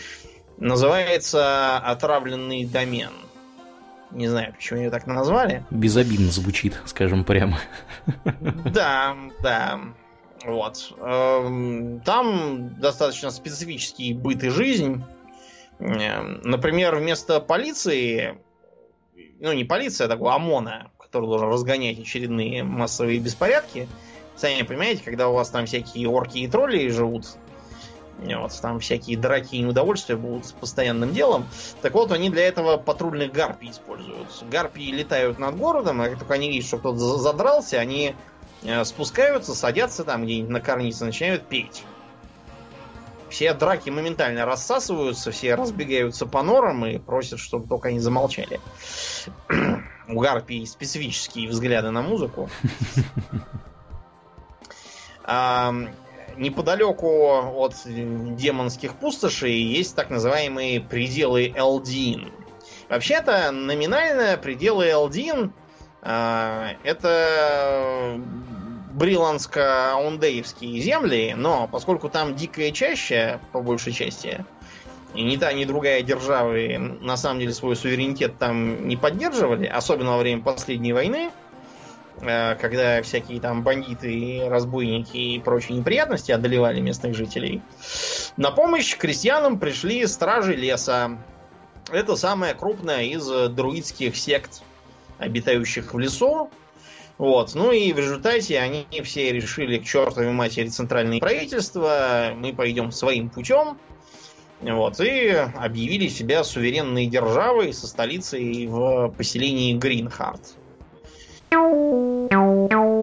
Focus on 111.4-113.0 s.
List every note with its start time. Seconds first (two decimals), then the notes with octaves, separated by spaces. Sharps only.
111.52 E4
111.72 D4
111.92 B3
112.31 G3
112.71 A3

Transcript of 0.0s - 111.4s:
Называется отравленный домен. Не знаю, почему ее так назвали. Безобидно звучит, скажем прямо. Да, да. Вот. Эм, там достаточно специфический быт и жизнь. Эм, например, вместо полиции, ну не полиция, а такого ОМОНа, который должен разгонять очередные массовые беспорядки, сами понимаете, когда у вас там всякие орки и тролли живут, вот, там всякие драки и неудовольствия будут постоянным делом. Так вот, они для этого патрульных гарпий используют. Гарпии летают над городом, а как только они видят, что кто-то задрался, они э, спускаются, садятся там где-нибудь на карнице, начинают петь. Все драки моментально рассасываются, все разбегаются по норам и просят, чтобы только они замолчали. У гарпий специфические взгляды на музыку. Неподалеку от демонских пустошей есть так называемые пределы Элдин. Вообще-то номинально пределы Элдин а, это бриланско-аундеевские земли, но поскольку там дикая чаще, по большей части, и ни та, ни другая державы на самом деле свой суверенитет там не поддерживали, особенно во время последней войны, э, когда всякие там бандиты, разбойники и прочие неприятности одолевали местных жителей. На помощь крестьянам пришли стражи леса. Это самая крупная из друидских сект, обитающих в лесу. Вот. Ну и в результате они все решили к чертовой матери центральное правительство, мы пойдем своим путем. Вот, и объявили себя суверенной державой со столицей в поселении Гринхард.